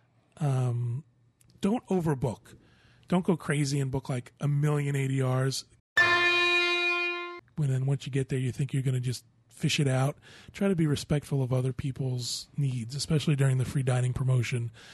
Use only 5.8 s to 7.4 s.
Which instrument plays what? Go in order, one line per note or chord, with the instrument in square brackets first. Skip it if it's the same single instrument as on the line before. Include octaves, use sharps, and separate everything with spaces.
[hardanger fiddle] F4 [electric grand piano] A6